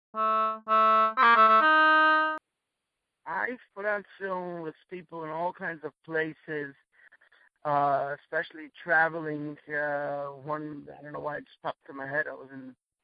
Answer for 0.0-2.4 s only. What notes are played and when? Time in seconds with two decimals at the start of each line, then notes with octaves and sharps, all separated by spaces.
0.15 A3
0.69 A3
1.17 C4
1.22 A#3
1.35 A3
1.48 A3
1.61 D#4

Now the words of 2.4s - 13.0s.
I've put on tefillin with people in all kinds of places uh, especially traveling. Uh, one, I don't know why it just popped to my head. I was in